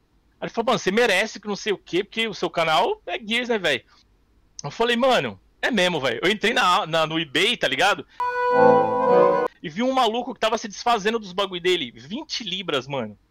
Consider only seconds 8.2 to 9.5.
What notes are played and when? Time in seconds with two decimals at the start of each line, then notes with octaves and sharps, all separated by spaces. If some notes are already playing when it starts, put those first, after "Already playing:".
Already playing: B4
8.52 A2 E3 A3 C4
9.00 C5
9.05 D#2 D#3 F#3 B3 B4
9.18 C5
9.31 B4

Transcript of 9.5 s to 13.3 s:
E vi um maluco que tava se desfazendo dos bagulho dele. 20 libras, mano.